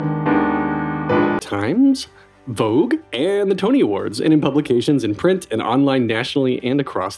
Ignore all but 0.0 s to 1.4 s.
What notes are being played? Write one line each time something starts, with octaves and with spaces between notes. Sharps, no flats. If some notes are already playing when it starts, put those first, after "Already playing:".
Already playing: D#2 D#3 G#3 B3 D4
D#2 D#3 G#3 B3 D4
A#1 A#2 G#3 D4 B4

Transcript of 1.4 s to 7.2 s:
Times, Vogue, and the Tony Awards, and in publications in print and online nationally and across